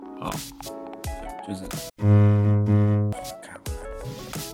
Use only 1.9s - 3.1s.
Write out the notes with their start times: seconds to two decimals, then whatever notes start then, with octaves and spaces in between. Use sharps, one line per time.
2.01 G#2
2.67 G#2